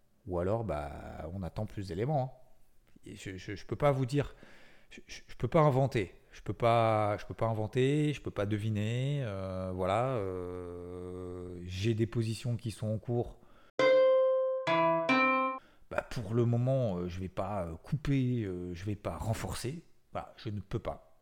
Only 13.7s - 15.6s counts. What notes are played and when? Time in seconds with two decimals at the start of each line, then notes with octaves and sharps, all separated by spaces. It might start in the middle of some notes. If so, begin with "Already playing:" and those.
13.79 C5
14.67 E3
15.09 C4